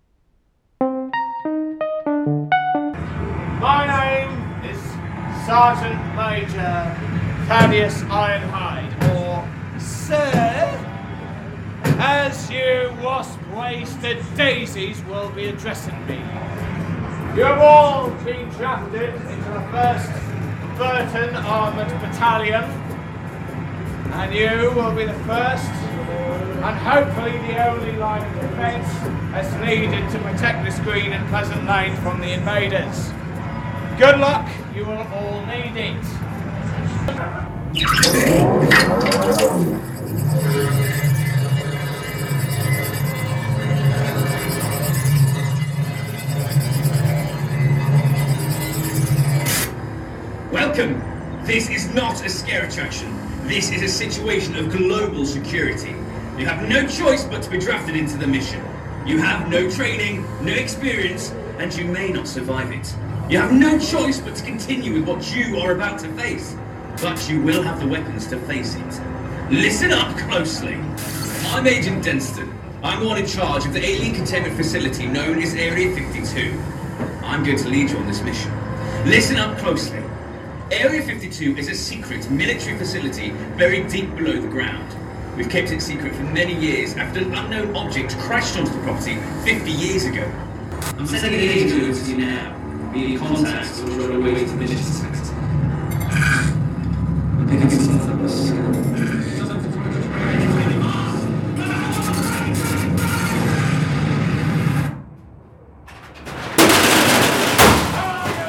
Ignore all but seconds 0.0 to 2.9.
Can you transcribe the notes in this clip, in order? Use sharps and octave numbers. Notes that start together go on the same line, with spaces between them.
C4
A#5
D#4
D#5
D4
D3
F#5
D4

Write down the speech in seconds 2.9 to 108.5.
My name is Sergeant Major Thaddeus Ironhide, or Sir, as you wasp-waisted daisies will be addressing me. You have all been drafted into the 1st Burton Armoured Battalion, and you will be the first and hopefully the only line of defence that's needed to protect this green and pleasant lane from the invaders. Good luck, you will all need it. Welcome. This is not a scare attraction. This is a situation of global security. You have no choice but to be drafted into the mission. You have no training, no experience, and you may not survive it. You have no choice but to continue with what you are about to face. But you will have the weapons to face it. Listen up closely. I'm Agent Denston. I'm the one in charge of the alien containment facility known as Area 52. I'm going to lead you on this mission. Listen up closely. Area 52 is a secret military facility buried deep below the ground. We've kept it secret for many years after an unknown object crashed onto the property 50 years ago. I'm sending an agent to you now. Be in contact or you're away to mission Thank you.